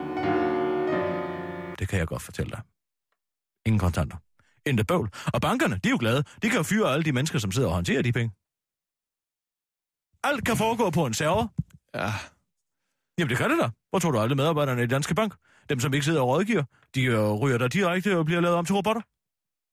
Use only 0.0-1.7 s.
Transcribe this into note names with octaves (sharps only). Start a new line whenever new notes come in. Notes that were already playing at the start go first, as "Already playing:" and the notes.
Already playing: D#2 D3 F#3 F#5
F#5
D#2 D3 F#3 F5
D#5
F#2 F3 D5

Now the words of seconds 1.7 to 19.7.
Det kan jeg godt fortælle dig. Ingen kontanter. Intet bøvl. Og bankerne, de er jo glade. De kan jo fyre alle de mennesker, som sidder og håndterer de penge. Alt kan foregå på en server. Ja. Jamen, det kan det da. Hvor tror du alle medarbejderne i Danske Bank? Dem, som ikke sidder og rådgiver, de øh, ryger der direkte og bliver lavet om til robotter.